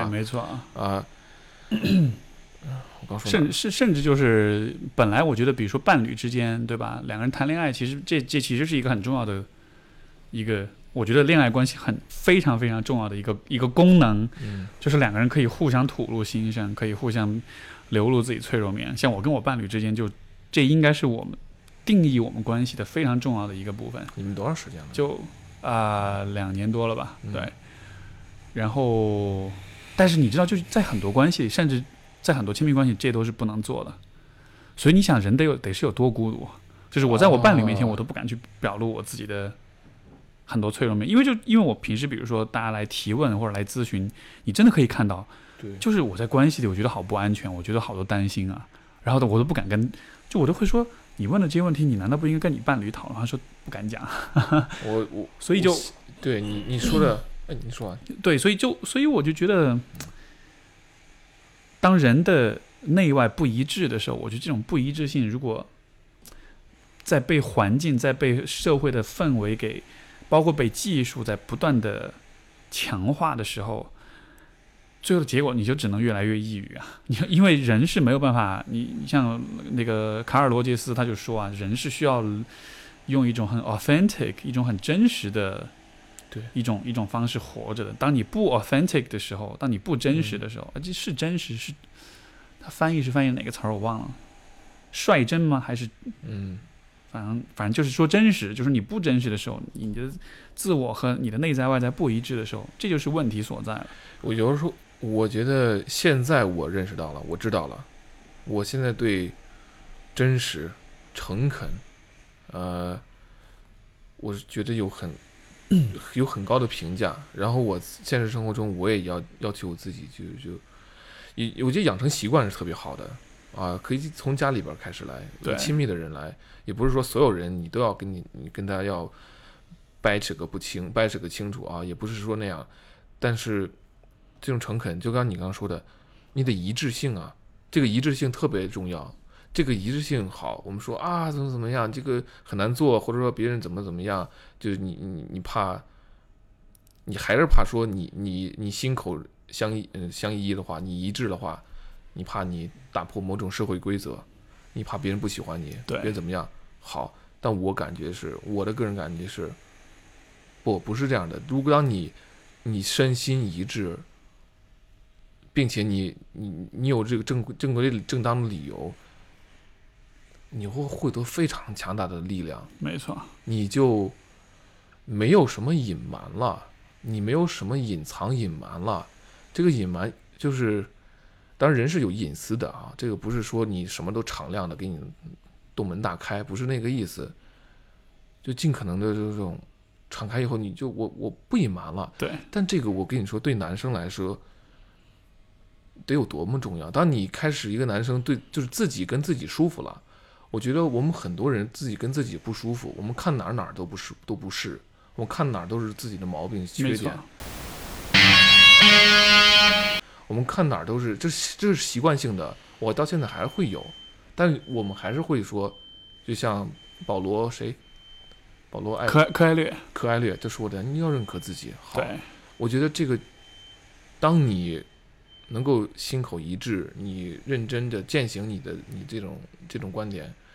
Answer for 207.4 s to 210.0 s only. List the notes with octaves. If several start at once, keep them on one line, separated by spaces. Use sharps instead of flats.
G2
C#5
G#3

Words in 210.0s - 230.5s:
我们看哪儿都是这这是习惯性的，我到现在还是会有，但我们还是会说，就像保罗谁，保罗爱科科艾略科艾略就说的，你要认可自己。好，对，我觉得这个，当你能够心口一致，你认真的践行你的你这种这种观点，